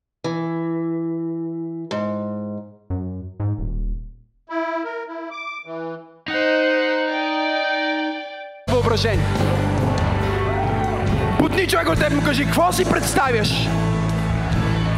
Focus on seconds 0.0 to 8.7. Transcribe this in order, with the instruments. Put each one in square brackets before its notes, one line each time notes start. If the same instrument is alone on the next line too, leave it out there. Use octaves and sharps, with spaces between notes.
[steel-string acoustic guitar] E3
G#2
[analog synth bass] F#2
G#2
D#1
[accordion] E4
A#4
E4
D6
E3
[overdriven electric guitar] D#4 [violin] C5 F#5
[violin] D5 G5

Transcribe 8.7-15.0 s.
въображение. Путни човек от теб му кажи, какво си представяш?